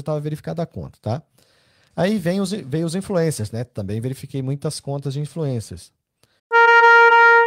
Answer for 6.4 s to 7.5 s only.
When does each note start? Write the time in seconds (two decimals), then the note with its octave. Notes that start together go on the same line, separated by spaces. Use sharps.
6.53 A#4
6.67 A#4
6.82 A#4
7.11 A#4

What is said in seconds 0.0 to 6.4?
já estava verificada a conta, tá? Aí vem os, veio os influencers, né? Também verifiquei muitas contas de influencers.